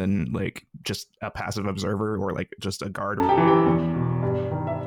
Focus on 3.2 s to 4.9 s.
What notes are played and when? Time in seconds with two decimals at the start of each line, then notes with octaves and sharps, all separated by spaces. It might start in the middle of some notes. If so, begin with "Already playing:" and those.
Already playing: F#2 A4 A5
3.29 G4 G5
3.38 E3
3.47 G4 G5
3.66 E2
3.95 B2
4.23 G2
4.51 D#3
4.67 E5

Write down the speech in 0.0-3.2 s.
than like just a passive observer or like just a guard